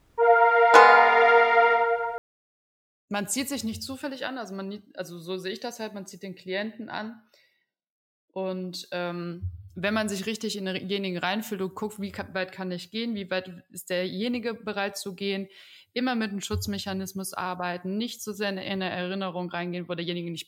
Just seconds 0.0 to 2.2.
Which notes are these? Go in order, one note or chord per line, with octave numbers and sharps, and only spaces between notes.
A#4 F5
G#3 B3